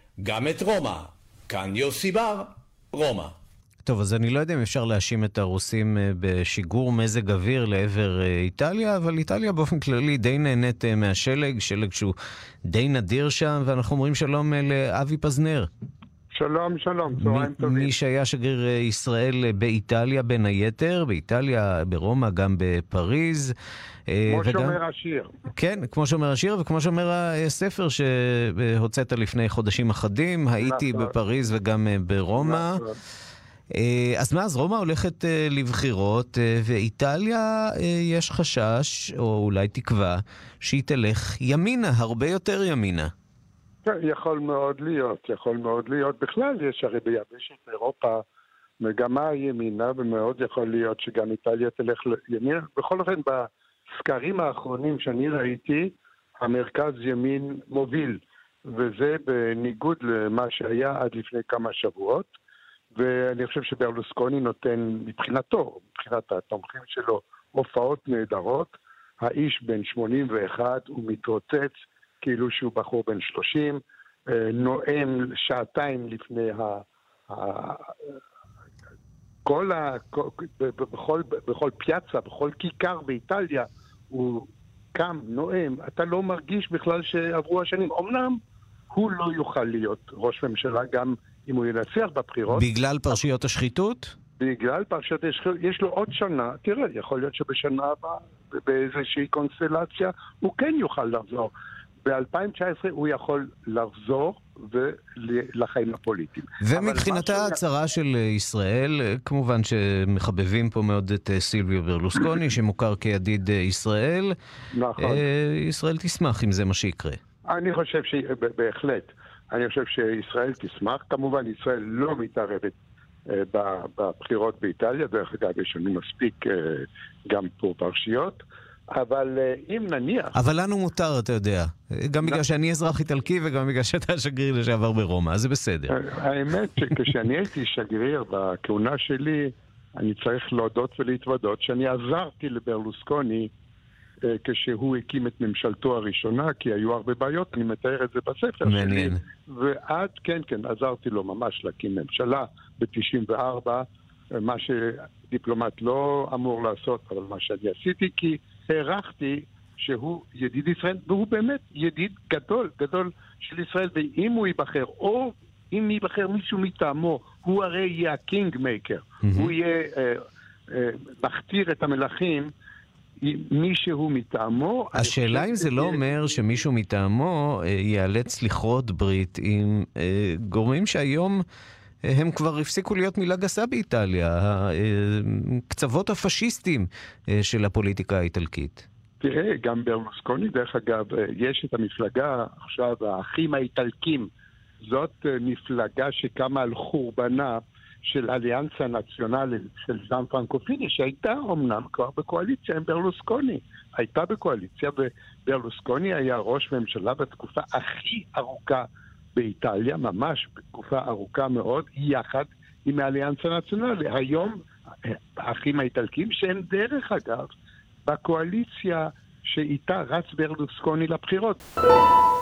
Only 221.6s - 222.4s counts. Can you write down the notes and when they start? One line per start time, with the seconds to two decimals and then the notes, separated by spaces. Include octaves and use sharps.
221.77 E6
221.83 B4
221.89 A5
221.96 B5